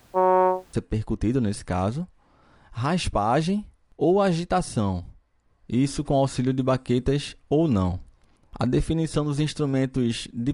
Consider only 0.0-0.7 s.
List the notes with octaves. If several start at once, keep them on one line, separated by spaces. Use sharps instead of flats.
F#3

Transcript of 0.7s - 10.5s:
ser percutido nesse caso, raspagem ou agitação, isso com auxílio de baquetas ou não. A definição dos instrumentos de